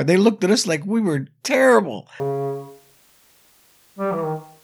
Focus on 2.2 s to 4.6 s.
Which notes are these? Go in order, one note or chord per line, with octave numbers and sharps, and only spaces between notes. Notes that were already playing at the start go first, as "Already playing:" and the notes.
Already playing: C#3
G3
E3
D#3